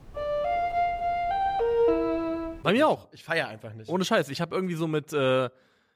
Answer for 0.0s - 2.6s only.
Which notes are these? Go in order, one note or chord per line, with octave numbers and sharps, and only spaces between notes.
D5
F5
F5
F5
G5
A#4
E4